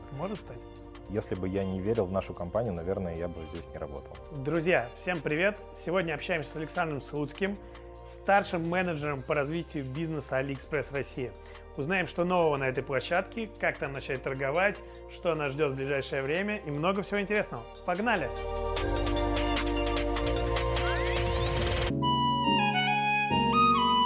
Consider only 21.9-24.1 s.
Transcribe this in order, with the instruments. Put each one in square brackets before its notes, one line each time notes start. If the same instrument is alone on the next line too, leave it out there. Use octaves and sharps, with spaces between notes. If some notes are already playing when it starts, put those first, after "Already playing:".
Already playing: [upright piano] D#2 C#3 G#3 C#4 E4
[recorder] B5
[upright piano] C#3 G#3 C#4 F#4 [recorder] A#5
[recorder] G#5
F#5
G#5
[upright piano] C#2 B2 F#3 A#3 [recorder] A#5
[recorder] D#6
C#6
B5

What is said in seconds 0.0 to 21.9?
Может стать? Если бы я не верил в нашу компанию, наверное, я бы здесь не работал. Друзья, всем привет! Сегодня общаемся с Александром Слуцким, старшим менеджером по развитию бизнеса AliExpress Россия. Узнаем, что нового на этой площадке, как там начать торговать, что нас ждет в ближайшее время и много всего интересного. Погнали!